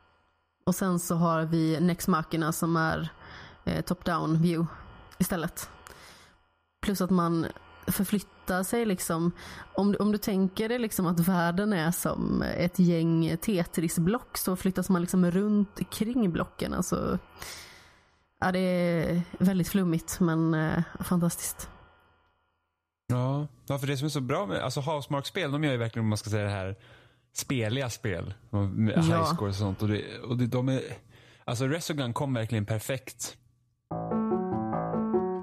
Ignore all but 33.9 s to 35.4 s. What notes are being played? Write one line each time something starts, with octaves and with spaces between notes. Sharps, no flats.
A1
A3
F#3
A2
A1
A3
F#3